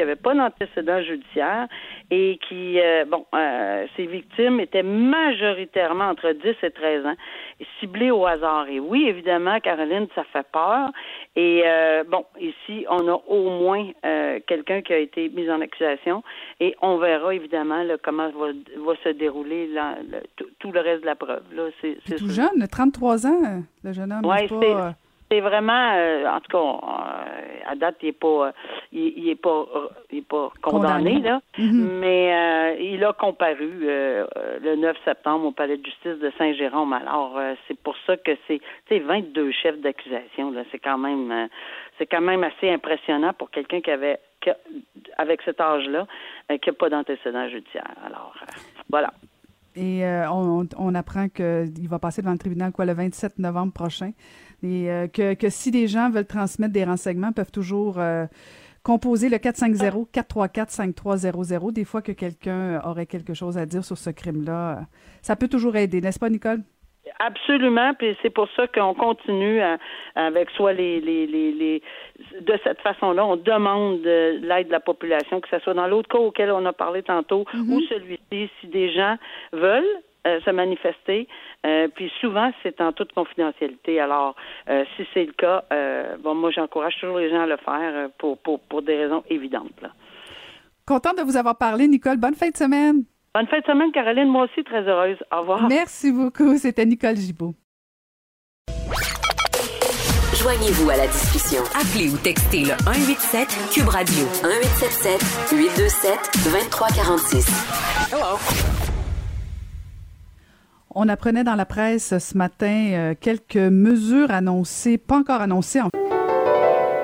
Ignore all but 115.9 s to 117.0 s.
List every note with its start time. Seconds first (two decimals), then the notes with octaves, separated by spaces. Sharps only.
115.94 G4
116.11 F#4 A4
116.28 A4 C5
116.46 B4 D5
116.55 F#5
116.62 C5 E5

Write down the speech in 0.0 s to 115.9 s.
n'avait pas d'antécédent judiciaire et qui, euh, bon, euh, ses victimes étaient majoritairement entre 10 et 13 ans, ciblées au hasard. Et oui, évidemment, Caroline, ça fait peur. Et euh, bon, ici, on a au moins quelqu'un qui a été mis en accusation et on verra évidemment comment va, se dérouler tout, tout le reste de la preuve. Là, c'est, tout jeune, 33 ans, le jeune homme. Ouais, c'est, vraiment, euh, en tout cas, euh, à date, il est pas, euh, il, est pas, il est pas condamné, là, mm-hmm. mais il a comparu le 9 septembre au palais de justice de Saint-Jérôme. Alors, c'est pour ça que c'est, tu 22 chefs d'accusation, là, c'est quand même, c'est quand même assez impressionnant pour quelqu'un qui avait, avec cet âge-là, qui n'a pas d'antécédent judiciaire. Alors, voilà. Et on, on, apprend qu'il va passer devant le tribunal quoi le 27 novembre prochain. Et euh, que, que, si des gens veulent transmettre des renseignements, peuvent toujours euh, composer le 450-434-5300. Des fois que quelqu'un aurait quelque chose à dire sur ce crime-là, ça peut toujours aider, n'est-ce pas, Nicole? Absolument, puis c'est pour ça qu'on continue avec soit les, les, les, les de cette façon-là, on demande l'aide de la population, que ce soit dans l'autre cas auquel on a parlé tantôt mm-hmm. ou celui-ci, si des gens veulent euh, se manifester. Euh, puis souvent, c'est en toute confidentialité. Alors, euh, si c'est le cas, bon, moi, j'encourage toujours les gens à le faire pour, pour, pour des raisons évidentes. Là. Contente de vous avoir parlé, Nicole. Bonne fin de semaine. Bonne fin de semaine, Caroline. Moi aussi, très heureuse. Au revoir. Merci beaucoup. C'était Nicole Gibault. Joignez-vous à la discussion. Appelez ou textez le 187 Cube Radio 1877 827 2346. Hello. On apprenait dans la presse ce matin euh, quelques mesures annoncées, pas encore annoncées en